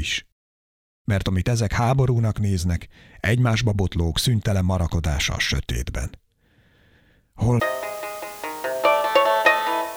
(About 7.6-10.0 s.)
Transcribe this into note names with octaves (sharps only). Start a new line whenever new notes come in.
C3 D#5
G#3
G#3
G#3
D#3
C3
A3 D5
A3
C#5
A3
A3 D#5
E3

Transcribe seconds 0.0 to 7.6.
is. Mert amit ezek háborúnak néznek, egymásba botlók szüntelen marakodása a sötétben. Hol